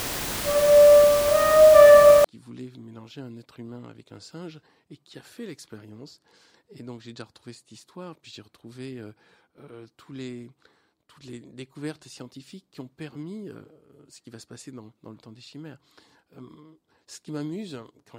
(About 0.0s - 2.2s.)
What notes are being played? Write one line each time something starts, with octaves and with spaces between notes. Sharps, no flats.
D5
D#5
D5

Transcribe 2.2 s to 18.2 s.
qui voulait mélanger un être humain avec un singe et qui a fait l'expérience. Et donc j'ai déjà retrouvé cette histoire, puis j'ai retrouvé tous les toutes les découvertes scientifiques qui ont permis euh, ce qui va se passer dans, dans le temps des chimères. Euh, ce qui m'amuse quand